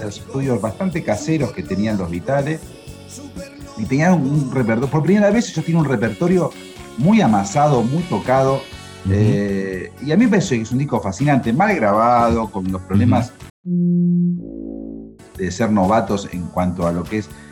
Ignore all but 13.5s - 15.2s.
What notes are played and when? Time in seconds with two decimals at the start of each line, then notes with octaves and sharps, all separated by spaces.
13.67 F3
14.38 A1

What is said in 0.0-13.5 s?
los estudios bastante caseros que tenían los Vitales. Y tenían un repertorio, por primera vez ellos tienen un repertorio muy amasado, muy tocado, eh, y a mí me parece que es un disco fascinante, mal grabado, con los problemas